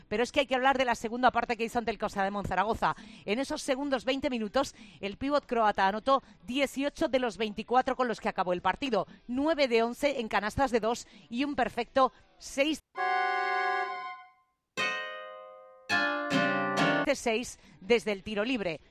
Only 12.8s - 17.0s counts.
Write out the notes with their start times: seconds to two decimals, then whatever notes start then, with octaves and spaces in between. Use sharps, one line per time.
12.97 F#4 G4 C#5 F#5 C6
14.77 C5 D#5 F#5
15.89 D4 F4 G#5 A5
16.30 C#3 G3 C4 D4
16.77 D#3 F3 A3 C#4 D4